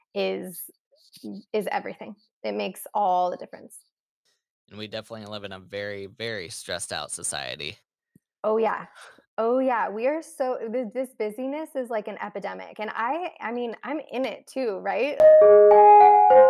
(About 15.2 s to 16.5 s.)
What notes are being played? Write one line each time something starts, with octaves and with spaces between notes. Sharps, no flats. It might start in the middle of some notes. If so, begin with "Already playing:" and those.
Already playing: D#5
G#4
G#5
F#5
C5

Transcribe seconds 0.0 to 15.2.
is is everything it makes all the difference and we definitely live in a very very stressed out society Oh yeah. Oh yeah, we are so this busyness is like an epidemic. And I I mean, I'm in it too, right?